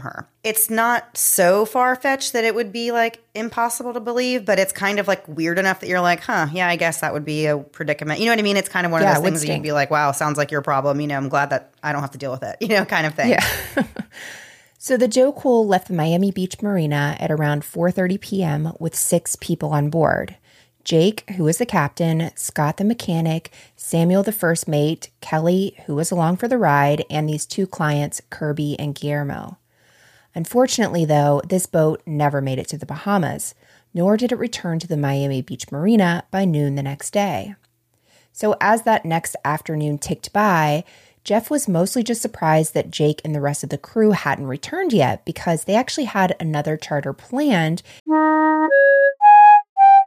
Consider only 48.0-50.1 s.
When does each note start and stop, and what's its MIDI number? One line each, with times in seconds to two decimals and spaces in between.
48.08 48.66 63
48.69 49.08 73
49.22 49.56 80
49.78 49.98 79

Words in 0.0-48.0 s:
her. It's not so far fetched that it would be like impossible to believe, but it's kind of like weird enough that you're like, huh, yeah, I guess that would be a predicament. You know what I mean? It's kind of one yeah, of those things that you'd be like, wow, sounds like your problem. You know, I'm glad that I don't have to deal with it, you know, kind of thing. Yeah. so the Joe Cool left the Miami Beach Marina at around 4:30 p.m. with six people on board. Jake, who was the captain, Scott the mechanic, Samuel the first mate, Kelly, who was along for the ride, and these two clients, Kirby and Guillermo. Unfortunately, though, this boat never made it to the Bahamas nor did it return to the Miami Beach Marina by noon the next day. So, as that next afternoon ticked by, Jeff was mostly just surprised that Jake and the rest of the crew hadn't returned yet because they actually had another charter planned